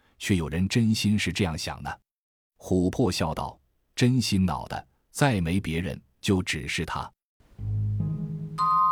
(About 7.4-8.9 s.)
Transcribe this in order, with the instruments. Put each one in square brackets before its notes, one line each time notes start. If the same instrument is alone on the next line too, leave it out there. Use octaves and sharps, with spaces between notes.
[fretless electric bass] G#1
D#3 E3 G#3
[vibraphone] C6 D#6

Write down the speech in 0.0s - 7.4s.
却有人真心是这样想的。琥珀笑道：“真心恼的，再没别人，就只是他。”